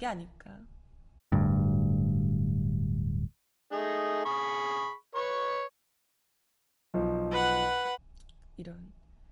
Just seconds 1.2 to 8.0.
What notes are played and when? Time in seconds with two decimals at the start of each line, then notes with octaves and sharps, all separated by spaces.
1.32 D1 D2 G2
3.72 A3 D#4 G#4
4.25 G#4 B5 C#6
5.15 B4 C#5 C#6
6.94 B1 F3
7.32 B4 F#5